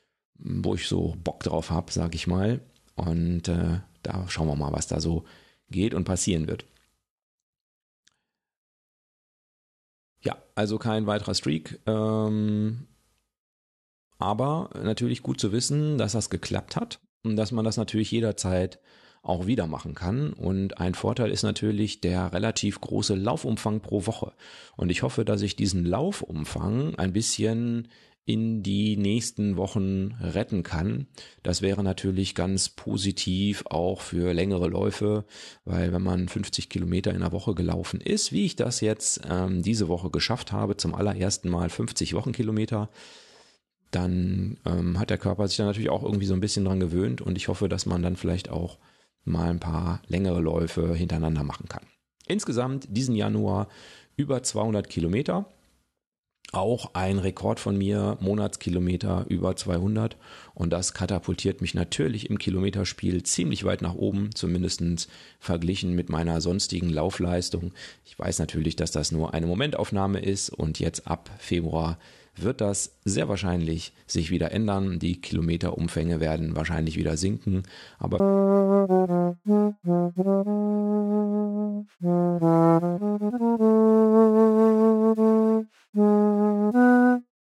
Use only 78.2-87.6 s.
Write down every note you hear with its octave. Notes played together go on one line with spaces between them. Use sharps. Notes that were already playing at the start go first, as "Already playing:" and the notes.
Already playing: G3
F#3
F3
G#3
F3
F#3
G3
G#3
F3
E3
F3
G#3
G#3
B3
A#3
A3
A3
G#3
B3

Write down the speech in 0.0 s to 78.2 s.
wo ich so Bock drauf habe, sag ich mal. Und äh, da schauen wir mal, was da so geht und passieren wird. Ja, also kein weiterer Streak. Ähm, aber natürlich gut zu wissen, dass das geklappt hat und dass man das natürlich jederzeit auch wieder machen kann. Und ein Vorteil ist natürlich der relativ große Laufumfang pro Woche. Und ich hoffe, dass ich diesen Laufumfang ein bisschen in die nächsten Wochen retten kann. Das wäre natürlich ganz positiv auch für längere Läufe, weil wenn man 50 Kilometer in der Woche gelaufen ist, wie ich das jetzt ähm, diese Woche geschafft habe, zum allerersten Mal 50 Wochenkilometer, dann ähm, hat der Körper sich dann natürlich auch irgendwie so ein bisschen dran gewöhnt und ich hoffe, dass man dann vielleicht auch mal ein paar längere Läufe hintereinander machen kann. Insgesamt diesen Januar über 200 Kilometer auch ein Rekord von mir, Monatskilometer über 200 und das katapultiert mich natürlich im Kilometerspiel ziemlich weit nach oben, zumindestens verglichen mit meiner sonstigen Laufleistung. Ich weiß natürlich, dass das nur eine Momentaufnahme ist und jetzt ab Februar wird das sehr wahrscheinlich sich wieder ändern. Die Kilometerumfänge werden wahrscheinlich wieder sinken, aber